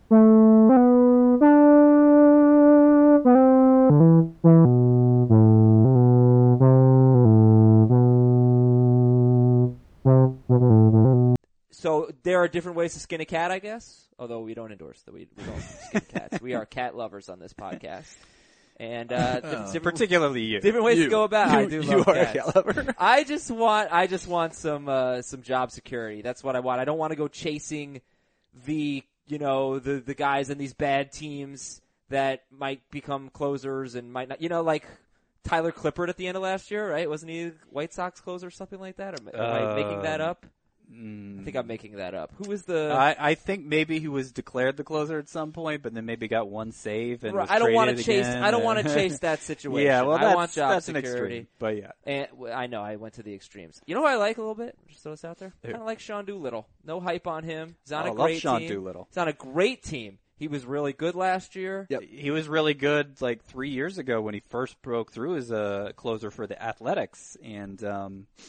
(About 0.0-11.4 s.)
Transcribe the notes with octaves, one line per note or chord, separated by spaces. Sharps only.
A3
C4
B3
D4
B3
C4
D3
E3
E3
B2
A2
C3
B2
C3
B2
A2
B2
C3
B2
B2
A2
A2
C3
B2